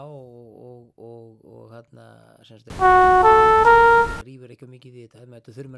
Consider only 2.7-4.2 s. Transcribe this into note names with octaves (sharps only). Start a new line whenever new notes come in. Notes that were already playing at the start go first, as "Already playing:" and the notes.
F#4
A4
A#4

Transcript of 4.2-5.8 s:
rýfur ekki mikið í þetta, þetta þurfum